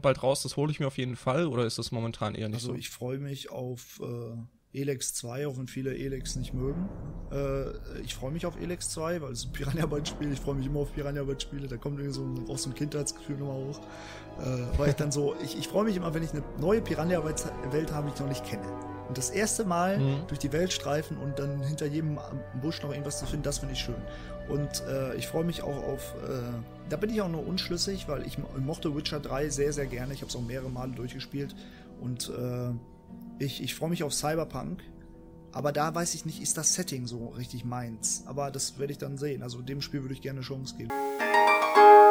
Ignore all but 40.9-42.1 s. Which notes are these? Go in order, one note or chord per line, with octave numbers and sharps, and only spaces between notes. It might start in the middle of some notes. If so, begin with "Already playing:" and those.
Already playing: C#4 G#4
A#3 D#4 G#4 A5
A#5
D6
C#6
A#3 D#4 G#4 C#6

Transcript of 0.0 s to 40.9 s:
bald raus, das hole ich mir auf jeden Fall, oder ist das momentan eher nicht also so? Also ich freue mich auf äh, Elex 2, auch wenn viele Elex nicht mögen. Äh, ich freue mich auf Elex 2, weil es ein Piranha-Byte-Spiel, ich freue mich immer auf Piranha-Byte-Spiele, da kommt irgendwie so ein, auch so ein Kindheitsgefühl nochmal hoch. Äh, weil ich dann so, ich, ich freue mich immer, wenn ich eine neue Piranha-Welt habe, die ich noch nicht kenne. Und das erste Mal mhm. durch die Welt streifen und dann hinter jedem Busch noch irgendwas zu finden, das finde ich schön. Und äh, ich freue mich auch auf, äh, da bin ich auch nur unschlüssig, weil ich mochte Witcher 3 sehr, sehr gerne. Ich habe es auch mehrere Male durchgespielt. Und äh, ich, ich freue mich auf Cyberpunk. Aber da weiß ich nicht, ist das Setting so richtig meins. Aber das werde ich dann sehen. Also dem Spiel würde ich gerne eine Chance geben.